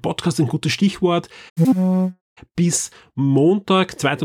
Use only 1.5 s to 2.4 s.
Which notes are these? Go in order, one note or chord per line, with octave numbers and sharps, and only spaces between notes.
E3
C4
F#3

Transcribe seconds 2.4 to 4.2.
Bis Montag, 2.